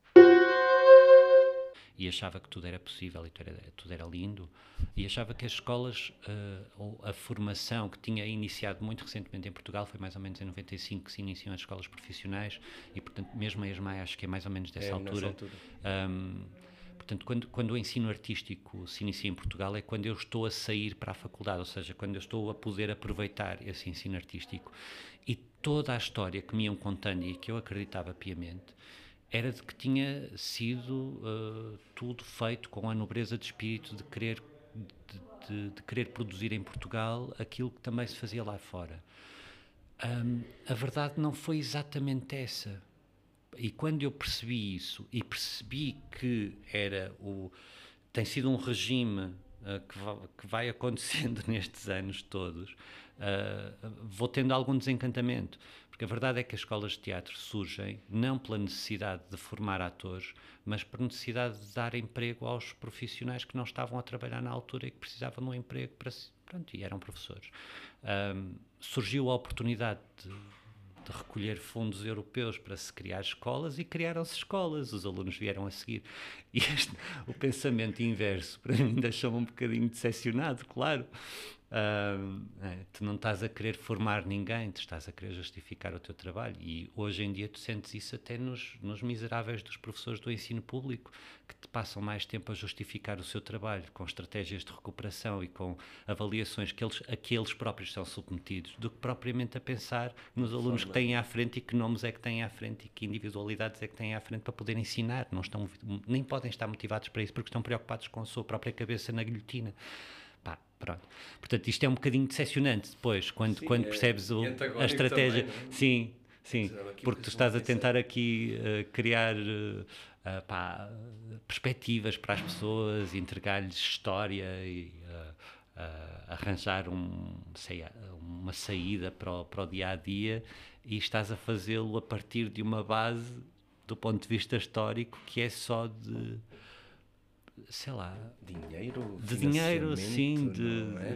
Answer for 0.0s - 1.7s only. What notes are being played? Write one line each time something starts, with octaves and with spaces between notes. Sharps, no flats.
F#4 C5